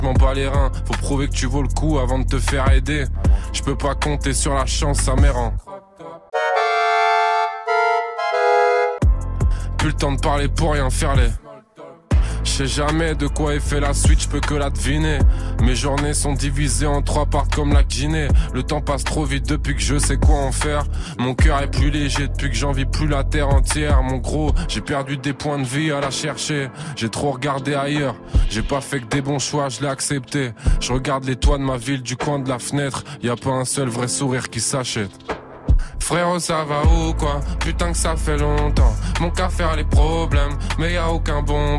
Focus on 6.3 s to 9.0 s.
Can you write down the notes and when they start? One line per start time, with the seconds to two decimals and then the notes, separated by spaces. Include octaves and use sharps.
6.34 A#4 C#5 D#5 F#5
6.55 A4 F5 G5 A5 C#6 D6
7.67 A4 A#4 F5 B5
8.18 E5 F5 G#5 C6
8.33 G#4 B4 E5 F5 G#5